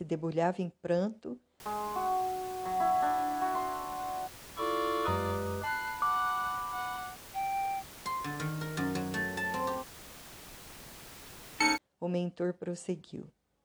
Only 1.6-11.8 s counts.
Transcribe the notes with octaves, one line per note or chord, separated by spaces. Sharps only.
G#3
F#4
F#3
E4
D4
F#4
C6
E4 F4 A4 D5 C#6
F#2 G#3 G4 B4 A#5 D#6
A5 B5 F#6 C7
F#5 D6 F#6
F#5
G5
C6
D3
D#3
A#4
F#2
F#3
A3
A5
C4
G4
A#3 C#4 D#4 A4 C#7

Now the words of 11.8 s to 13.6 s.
o mentor prosseguiu.